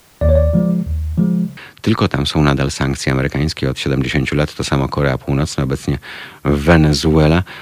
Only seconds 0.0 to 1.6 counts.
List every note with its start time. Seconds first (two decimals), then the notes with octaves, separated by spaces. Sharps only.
0.21 D#2 D5
0.29 C#5
0.35 D5
0.53 C#3 F3 G#3
0.86 D#2
1.17 C#3 F3 G#3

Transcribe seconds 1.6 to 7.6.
Tylko tam są nadal sankcje amerykańskie od 70 lat. To samo Korea Północna, obecnie Wenezuela.